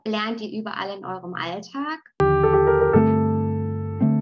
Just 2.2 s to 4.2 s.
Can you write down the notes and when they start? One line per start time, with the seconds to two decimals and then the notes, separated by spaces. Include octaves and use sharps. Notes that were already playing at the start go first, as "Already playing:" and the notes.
Already playing: D#2 D3 F3 G4
2.43 A4
2.53 G4
2.67 A#4
2.80 A#4
2.93 G2 D3 A3 C4 A4
4.01 D3 A3 C4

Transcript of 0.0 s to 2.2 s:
lernt ihr überall in eurem Alltag?